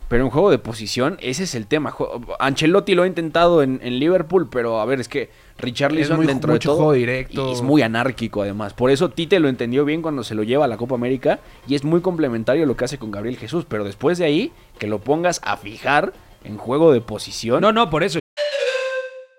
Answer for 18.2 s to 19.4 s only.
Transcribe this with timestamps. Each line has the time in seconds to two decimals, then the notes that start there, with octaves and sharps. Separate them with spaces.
18.37 D5
18.51 C#5
18.59 B4
18.66 C5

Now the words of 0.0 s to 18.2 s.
Pero en juego de posición, ese es el tema. Ancelotti lo ha intentado en, en Liverpool, pero a ver, es que Richarlison Es muy- dentro de mucho todo juego directo. y es muy anárquico además. Por eso Tite lo entendió bien cuando se lo lleva a la Copa América y es muy complementario lo que hace con Gabriel Jesús. Pero después de ahí, que lo pongas a fijar en juego de posición. No, no, por eso.